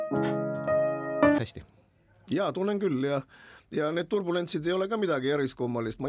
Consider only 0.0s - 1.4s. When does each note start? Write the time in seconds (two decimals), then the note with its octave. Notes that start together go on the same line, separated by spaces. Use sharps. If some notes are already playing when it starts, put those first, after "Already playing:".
Already playing: D#5
0.11 C#3 E3 G#3 C#4
0.67 D#5
1.23 D4 D5